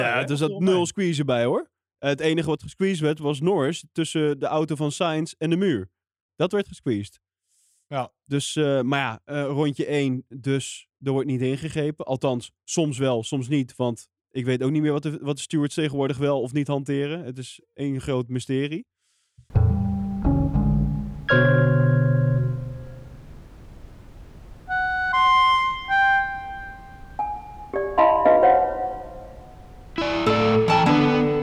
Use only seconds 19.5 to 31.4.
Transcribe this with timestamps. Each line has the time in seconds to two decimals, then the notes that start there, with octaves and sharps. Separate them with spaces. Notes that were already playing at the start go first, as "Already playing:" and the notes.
19.55 E2 A2
19.70 G3
20.24 F1 C2 D#3 C#4
20.54 A1 D3 G#3
21.29 B2 D3 C5 C#5 F6 G#6
24.70 F#5
25.13 C6
25.90 G5
27.19 G#5
27.74 G4 D5
27.98 E4 D#5 F5 A5 B5 C6
28.25 D#4 F#4 G#4 B4 D#5 F5
28.43 C5 C#5 F5 F#5
29.98 E4 D5
30.26 A2 A4 D5
30.68 F2 E3 G5 A5
30.86 D3 B3 B4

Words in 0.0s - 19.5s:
ja, er zat nul squeeze bij hoor. Het enige wat gesqueezed werd was Norris tussen de auto van Sainz en de muur. Dat werd gesqueezed. Ja. Dus, maar ja, rondje 1, dus er wordt niet ingegrepen. Althans, soms wel, soms niet. Want ik weet ook niet meer wat de, wat de stewards tegenwoordig wel of niet hanteren. Het is één groot mysterie.